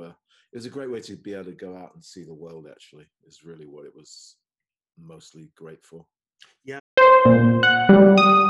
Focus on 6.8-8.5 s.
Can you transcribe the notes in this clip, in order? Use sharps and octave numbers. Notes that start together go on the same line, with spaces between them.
C5
A#2
F#5
G3
D#6